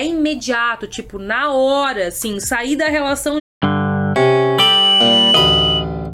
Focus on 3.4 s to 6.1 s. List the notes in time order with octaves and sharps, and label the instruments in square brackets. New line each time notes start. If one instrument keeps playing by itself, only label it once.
[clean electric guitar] G2 D3
[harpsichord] C3 [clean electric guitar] C#4
[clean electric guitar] G3 G4 [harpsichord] A4 [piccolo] F#7
[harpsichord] A#2
[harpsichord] A1 D2 B5 [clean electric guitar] D#5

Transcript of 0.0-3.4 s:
imediato, tipo, na hora, assim, sair da relação